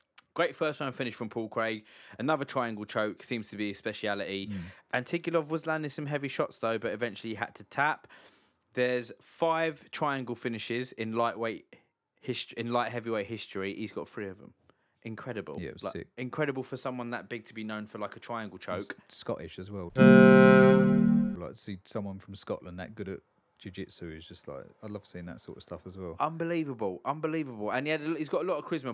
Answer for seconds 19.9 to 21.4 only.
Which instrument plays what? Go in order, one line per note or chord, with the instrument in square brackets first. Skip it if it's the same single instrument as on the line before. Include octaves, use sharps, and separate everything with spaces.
[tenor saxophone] C3 [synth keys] D#3 G3 A#3